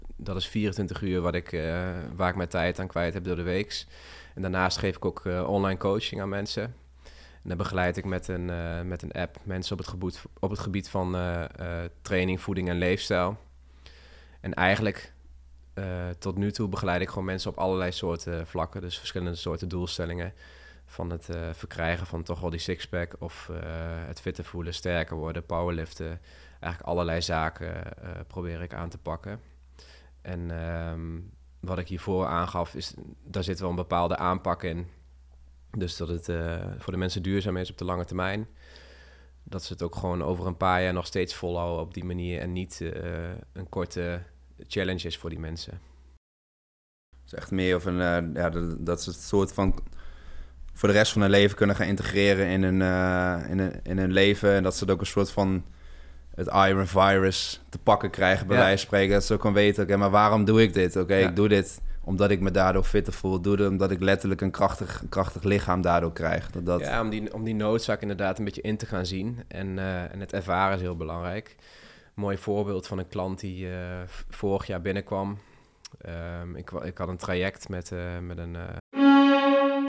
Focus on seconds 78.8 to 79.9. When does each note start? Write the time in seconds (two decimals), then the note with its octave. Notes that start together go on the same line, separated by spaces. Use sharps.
78.96 C#4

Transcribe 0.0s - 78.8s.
dat is 24 uur wat ik, waar ik mijn tijd aan kwijt heb door de week. En daarnaast geef ik ook online coaching aan mensen. En dan begeleid ik met een, met een app mensen op het gebied, op het gebied van training, voeding en leefstijl. En eigenlijk uh, tot nu toe begeleid ik gewoon mensen op allerlei soorten vlakken. Dus verschillende soorten doelstellingen. Van het uh, verkrijgen van toch wel die sixpack of uh, het fitter voelen, sterker worden, powerliften. Eigenlijk allerlei zaken probeer ik aan te pakken. En um, wat ik hiervoor aangaf, is daar zit wel een bepaalde aanpak in. Dus dat het voor de mensen duurzaam is op de lange termijn. Dat ze het ook gewoon over een paar jaar nog steeds volhouden op die manier en niet een korte challenge is voor die mensen. Het is echt meer of een, uh, ja, dat ze het soort van voor de rest van hun leven kunnen gaan integreren in hun, in hun, in hun leven. En dat ze het ook een soort van het iron virus te pakken krijgen, bij ja. wijze van spreken. Dat ze ook kan weten, oké, maar waarom doe ik dit? Oké, ik doe dit omdat ik me daardoor fitter voel. Doe het omdat ik letterlijk een krachtig, een krachtig lichaam daardoor krijg. Dat, dat... Ja, om die, om die noodzaak inderdaad een beetje in te gaan zien. En, uh, en het ervaren is heel belangrijk mooi voorbeeld van een klant die uh, vorig jaar binnenkwam. Um, ik, ik, had een traject met, uh, met een,